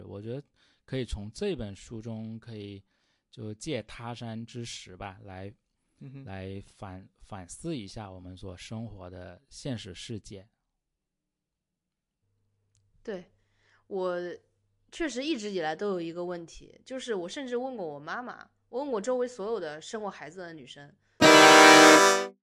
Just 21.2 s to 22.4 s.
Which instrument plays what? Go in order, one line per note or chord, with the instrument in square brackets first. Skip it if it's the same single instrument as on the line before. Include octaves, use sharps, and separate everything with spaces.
[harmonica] G3 B3 E4 [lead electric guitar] D#4 A#4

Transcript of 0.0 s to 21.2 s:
我觉得可以从这本书中可以就借他山之石吧，来嗯，来反反思一下我们所生活的现实世界。对我确实一直以来都有一个问题，就是我甚至问过我妈妈，我问过周围所有的生过孩子的女生，